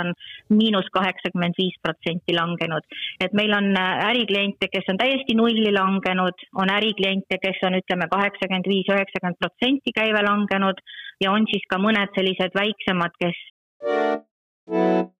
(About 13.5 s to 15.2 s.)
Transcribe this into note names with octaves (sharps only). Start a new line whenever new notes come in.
A3 D4 F#4 A#4 D5
F#3 B3 E4 A4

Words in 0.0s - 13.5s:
on miinus kaheksakümmend viis protsenti langenud. et meil on äh, ärikliente, kes on täiesti nulli langenud, on ärikliente, kes on ütleme kaheksakümmend viis, üheksakümmend protsenti käive langenud ja on siis ka mõned sellised väiksemad, kes